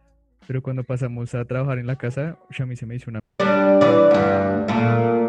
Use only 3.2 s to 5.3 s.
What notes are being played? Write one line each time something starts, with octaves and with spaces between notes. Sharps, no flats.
G3 D4
E3 D5
D2 G2
A#2 A3